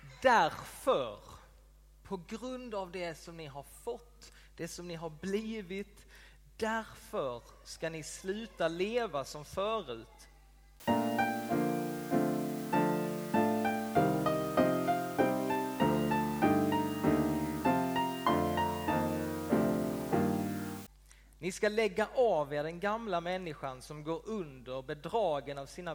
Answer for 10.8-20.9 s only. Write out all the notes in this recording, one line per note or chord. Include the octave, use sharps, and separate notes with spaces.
A#2 A3 D4 F4 A#5
G5
D3 F3 A#3 F4
D3 F3 A3 C4 F4
D3 F3 A3 D4 A5
A2 A3 D4 F4 A5
G5
C2 C3 D#3 G3 F5
D#5
C3 F3 C4 D#4 D#5
F5
C3 G3 C4 D#4 G5
A5
D2 D3 F3 A3 A#5
A5
G2 D3 A3 D#4 G5
A#5
D#2 D3 A3 D#4
C3 F3 C4 F4 A5
A#5
F2 D3 A3 D4 F4 C6
A#5
F2 D#3 A#3 D#4 A5
D2 C3 F3 A3 D4
G2 D#3 A#3 F4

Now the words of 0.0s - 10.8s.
därför, på grund av det som ni har fått, det som ni har blivit, därför ska ni sluta leva som förut.